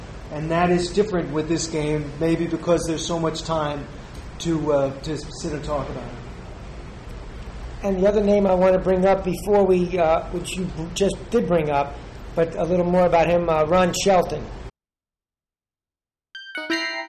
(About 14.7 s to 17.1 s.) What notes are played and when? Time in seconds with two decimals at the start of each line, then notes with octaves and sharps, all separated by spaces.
16.35 G6
16.55 D#4 F#5
16.70 E4 G5 A#5 B5 C7